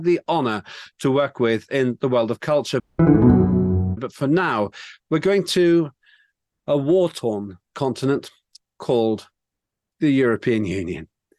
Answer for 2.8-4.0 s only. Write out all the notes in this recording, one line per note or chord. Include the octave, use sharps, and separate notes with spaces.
E3
D3
G#2
B2
F#2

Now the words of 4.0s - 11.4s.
But for now, we're going to a war torn continent called the European Union.